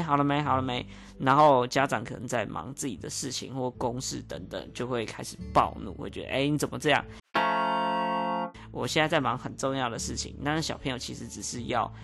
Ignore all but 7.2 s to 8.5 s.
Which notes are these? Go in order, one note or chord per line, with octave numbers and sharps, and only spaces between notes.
F3 A3 C#4 A#5